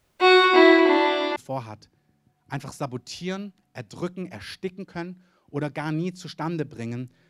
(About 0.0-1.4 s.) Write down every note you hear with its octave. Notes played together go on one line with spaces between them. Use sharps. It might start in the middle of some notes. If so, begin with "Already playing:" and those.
F#4
E4
D4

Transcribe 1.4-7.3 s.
vorhat, einfach sabotieren, erdrücken, ersticken können oder gar nie zustande bringen,